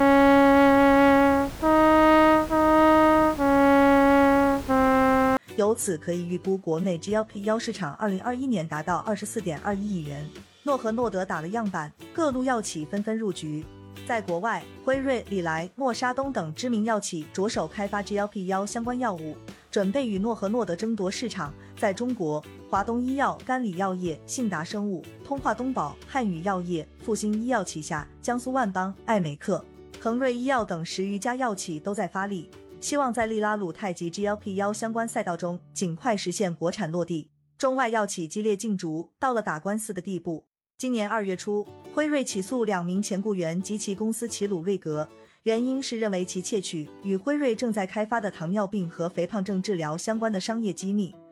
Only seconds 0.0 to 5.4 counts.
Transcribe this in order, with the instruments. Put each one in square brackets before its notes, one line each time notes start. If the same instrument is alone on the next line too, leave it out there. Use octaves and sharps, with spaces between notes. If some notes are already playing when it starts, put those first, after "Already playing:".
Already playing: [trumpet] C#4
D#4
D#4
C#4
C4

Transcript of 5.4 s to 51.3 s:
由此可以预估，国内 GLP 幺市场二零二一年达到二十四点二一亿元。诺和诺德打了样板，各路药企纷纷入局。在国外，辉瑞、礼来、默沙东等知名药企着手开发 GLP 幺相关药物，准备与诺和诺德争夺市场。在中国，华东医药、甘李药业、信达生物、通化东宝、汉语药业、复星医药旗下江苏万邦、艾美克、恒瑞医药等十余家药企都在发力，希望在利拉鲁肽及 GLP 幺相关赛道中尽快实现国产落地。中外药企激烈竞逐，到了打官司的地步。今年二月初，辉瑞起诉两名前雇员及其公司齐鲁瑞格，原因是认为其窃取与辉瑞正在开发的糖尿病和肥胖症治疗相关的商业机密。